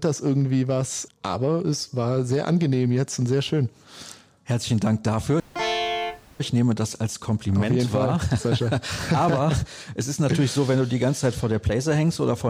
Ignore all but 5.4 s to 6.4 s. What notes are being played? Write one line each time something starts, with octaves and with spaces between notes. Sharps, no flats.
A3 F4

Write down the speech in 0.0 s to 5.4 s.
das irgendwie was. Aber es war sehr angenehm jetzt und sehr schön. Herzlichen Dank dafür.